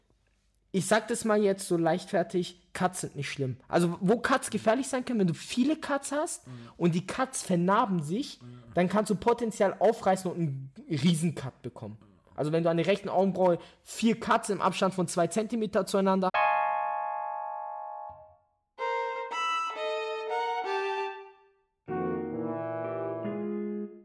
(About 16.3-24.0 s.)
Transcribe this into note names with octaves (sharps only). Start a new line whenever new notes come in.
D#5 F5 G#5 A5 C6 C#6
A#4 C5
B5 E6
A4 D#5
A#4 F#5
G4 A5
F2 D#3 A#3 F#4
A#2 E3
G4
G#3 F4 G#4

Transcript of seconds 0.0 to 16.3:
Ich sag das mal jetzt so leichtfertig, Cuts sind nicht schlimm. Also, wo Cuts gefährlich sein können, wenn du viele Cuts hast mhm. und die Cuts vernarben sich, mhm. dann kannst du potenziell aufreißen und einen Riesencut bekommen. Also wenn du an der rechten Augenbraue vier Cuts im Abstand von zwei Zentimeter zueinander